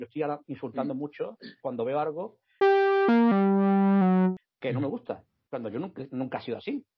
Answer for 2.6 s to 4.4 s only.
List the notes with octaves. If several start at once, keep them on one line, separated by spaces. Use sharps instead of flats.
G4
A#3
G3
F#3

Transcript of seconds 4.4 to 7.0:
que no me gusta, cuando yo nunca, nunca he sido así.